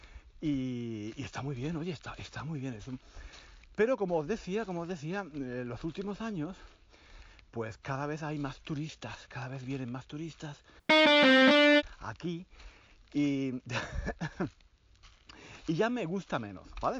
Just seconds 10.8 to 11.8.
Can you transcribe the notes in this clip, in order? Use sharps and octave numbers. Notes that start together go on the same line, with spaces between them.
D#4
D4
C4
D4